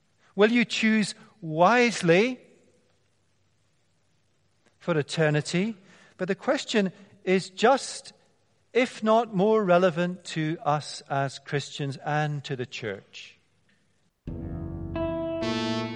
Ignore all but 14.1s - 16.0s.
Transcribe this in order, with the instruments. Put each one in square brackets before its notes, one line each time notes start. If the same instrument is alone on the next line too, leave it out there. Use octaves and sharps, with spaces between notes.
[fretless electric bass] F#1 E2
[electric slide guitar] E4
[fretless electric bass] A#2 [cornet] A3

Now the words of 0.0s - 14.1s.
Will you choose wisely for eternity? But the question is just, if not more relevant to us as Christians and to the church.